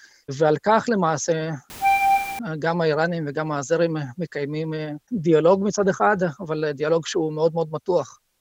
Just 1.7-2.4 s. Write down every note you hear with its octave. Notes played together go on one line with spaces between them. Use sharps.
G5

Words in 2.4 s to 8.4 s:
גם האיראנים וגם האזרים מקיימים אה, דיאלוג מצד אחד, אבל דיאלוג שהוא מאוד מאוד מתוח